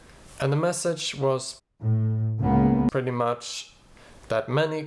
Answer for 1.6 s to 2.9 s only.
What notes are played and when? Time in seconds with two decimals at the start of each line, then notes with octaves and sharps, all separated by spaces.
1.80 A2
2.40 C#2 C#3 A#3 B3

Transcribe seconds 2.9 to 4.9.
pretty much that many